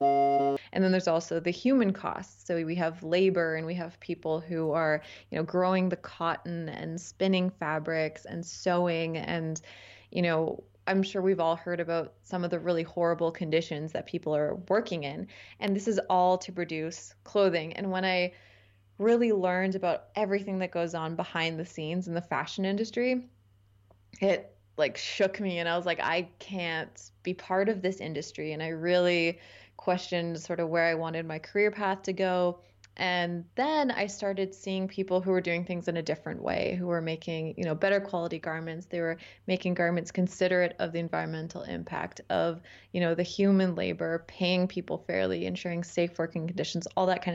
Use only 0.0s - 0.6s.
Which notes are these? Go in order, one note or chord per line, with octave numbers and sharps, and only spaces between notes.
C#3 F5
C#3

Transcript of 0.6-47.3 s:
And then there's also the human costs. So we have labor and we have people who are, you know, growing the cotton and spinning fabrics and sewing and, you know, I'm sure we've all heard about some of the really horrible conditions that people are working in. And this is all to produce clothing. And when I really learned about everything that goes on behind the scenes in the fashion industry, it like shook me and I was like, I can't be part of this industry. And I really questioned sort of where I wanted my career path to go. And then I started seeing people who were doing things in a different way, who were making, you know, better quality garments. They were making garments considerate of the environmental impact of, you know, the human labor, paying people fairly, ensuring safe working conditions, all that kind